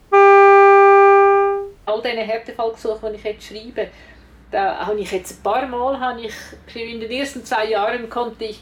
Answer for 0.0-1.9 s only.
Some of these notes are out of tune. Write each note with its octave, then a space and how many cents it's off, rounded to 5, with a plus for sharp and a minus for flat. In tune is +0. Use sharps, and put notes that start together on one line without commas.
G4 +20